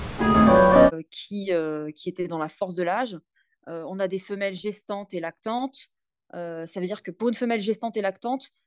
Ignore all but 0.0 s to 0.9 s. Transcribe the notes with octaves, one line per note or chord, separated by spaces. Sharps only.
F1 D2 G#4
D2 C3 D#3 G#3
F#3 F4 B4 C#5 D5 G5
B3 C#4 D5 D#5